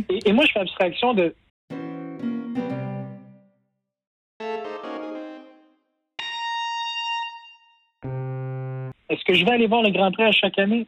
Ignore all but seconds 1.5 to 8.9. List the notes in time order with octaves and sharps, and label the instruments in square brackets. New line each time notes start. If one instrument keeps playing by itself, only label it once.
[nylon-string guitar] E3 C#4 F#4 C5
A#3 C#4
F#3 G3 B3 C4
C3 G3
[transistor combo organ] A3 A4 E5 [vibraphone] G#4 F5
[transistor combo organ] D#4 A4 C5 [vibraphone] D6
[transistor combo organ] A#3 C#4 F#4 [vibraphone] D#4 C5 D#5
[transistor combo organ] G#4
C4
[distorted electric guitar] A#5
[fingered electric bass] C3